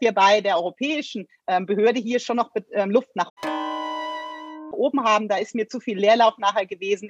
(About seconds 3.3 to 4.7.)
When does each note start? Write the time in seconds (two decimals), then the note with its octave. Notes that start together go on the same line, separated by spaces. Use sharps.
3.43 D#3 D4 D#4 C5 B5 D#6